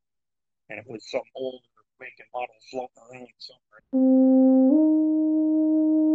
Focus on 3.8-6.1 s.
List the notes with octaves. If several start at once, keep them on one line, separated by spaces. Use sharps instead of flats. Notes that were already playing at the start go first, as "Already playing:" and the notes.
C4
D#4